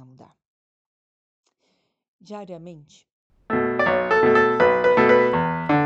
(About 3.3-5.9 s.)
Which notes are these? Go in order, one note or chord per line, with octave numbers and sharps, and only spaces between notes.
B2 A3
D5
B1 C#5
A4
B2 A3
A4
B1 B4
B4
B2 A3
B4
E2
D3